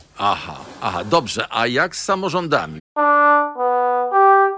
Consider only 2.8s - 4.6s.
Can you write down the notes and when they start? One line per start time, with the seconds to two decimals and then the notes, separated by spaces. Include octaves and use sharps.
2.98 D4
3.58 B3
4.12 G4